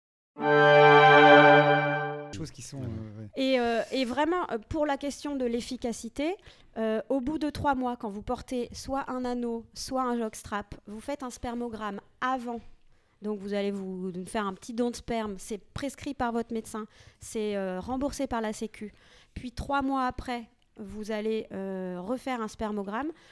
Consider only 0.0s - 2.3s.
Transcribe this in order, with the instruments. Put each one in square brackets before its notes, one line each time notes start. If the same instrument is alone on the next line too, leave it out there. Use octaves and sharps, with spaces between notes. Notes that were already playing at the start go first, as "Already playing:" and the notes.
[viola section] D3 D4 G5